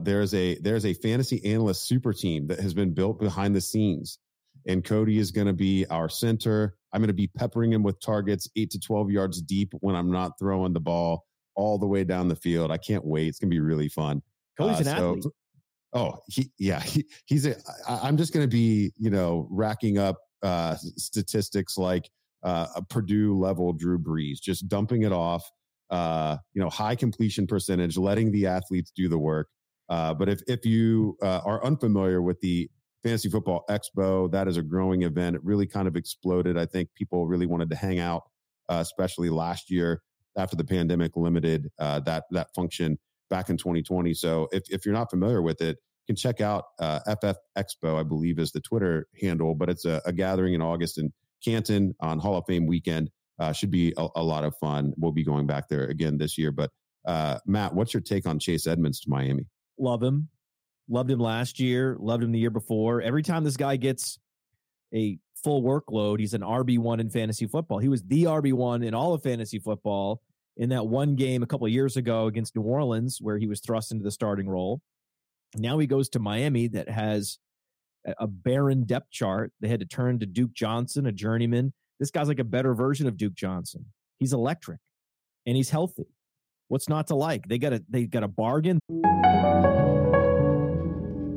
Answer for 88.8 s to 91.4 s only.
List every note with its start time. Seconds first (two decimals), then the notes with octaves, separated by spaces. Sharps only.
88.89 E3
89.04 F#2 G#5
89.19 B3 F#5
89.34 F#2
89.43 D5
89.48 E3
89.63 E1 C#5
89.78 D3
89.84 B4
89.94 E1
90.04 E2 B4
90.13 C#5
90.23 E1 B4
90.39 D3
90.54 E1
90.69 E2
90.84 B1
90.99 G#3
91.14 D4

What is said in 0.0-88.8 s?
there's a there's a fantasy analyst super team that has been built behind the scenes, and Cody is going to be our center. I'm going to be peppering him with targets eight to twelve yards deep when I'm not throwing the ball all the way down the field. I can't wait. It's going to be really fun. Cody's uh, an so, athlete. Oh, he, yeah, he, he's a. I, I'm just going to be, you know, racking up uh, statistics like uh, a Purdue level Drew Brees, just dumping it off. Uh, you know, high completion percentage, letting the athletes do the work. Uh, but if if you uh, are unfamiliar with the Fantasy Football Expo, that is a growing event. It really kind of exploded. I think people really wanted to hang out, uh, especially last year after the pandemic limited uh, that that function back in 2020. So if if you're not familiar with it, you can check out uh, FF Expo. I believe is the Twitter handle, but it's a, a gathering in August in Canton on Hall of Fame weekend. Uh, should be a, a, lot of fun. We'll be going back there again this year. But uh, Matt, what's your take on Chase Edmonds to Miami? Love him. Loved him last year. Loved him the year before. Every time this guy gets a full workload, he's an RB one in fantasy football. He was the RB one in all of fantasy football in that one game a couple of years ago against New Orleans, where he was thrust into the starting role. Now he goes to Miami, that has a barren depth chart. They had to turn to Duke Johnson, a journeyman. This guy's like a better version of Duke Johnson. He's electric and he's healthy. What's not to like? They got a they got a bargain.